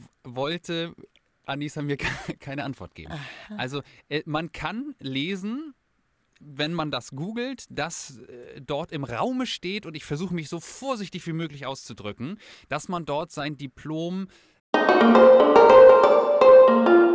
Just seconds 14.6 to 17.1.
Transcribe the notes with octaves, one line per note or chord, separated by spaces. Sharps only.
D#4
F#4
A#3
C5
D3
A#4
C5
A#4
D5
C5
A#3
F4